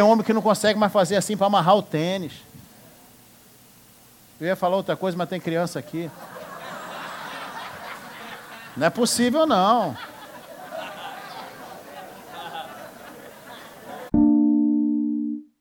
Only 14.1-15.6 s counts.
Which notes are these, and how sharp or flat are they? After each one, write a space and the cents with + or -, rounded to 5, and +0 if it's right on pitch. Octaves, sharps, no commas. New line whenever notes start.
A#3 -15 D4 +20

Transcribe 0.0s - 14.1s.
homem que não consegue mais fazer assim para amarrar o tênis. Eu ia falar outra coisa, mas tem criança aqui. Não é possível, não.